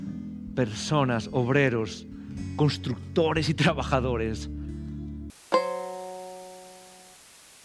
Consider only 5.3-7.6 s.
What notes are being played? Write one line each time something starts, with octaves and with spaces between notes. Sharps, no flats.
F#3 C5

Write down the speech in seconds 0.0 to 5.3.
personas, obreros, constructores y trabajadores